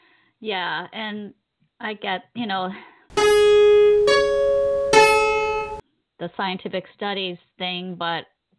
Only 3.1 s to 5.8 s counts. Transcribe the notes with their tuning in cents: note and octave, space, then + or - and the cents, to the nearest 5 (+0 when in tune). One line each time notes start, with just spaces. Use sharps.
G#4 +5
C#5 +10
A4 -35